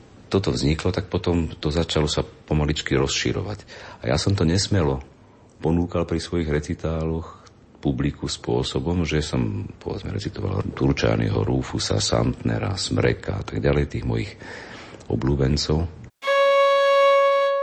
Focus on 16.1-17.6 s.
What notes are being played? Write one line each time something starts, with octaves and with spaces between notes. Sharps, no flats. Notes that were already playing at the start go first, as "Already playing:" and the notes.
C#5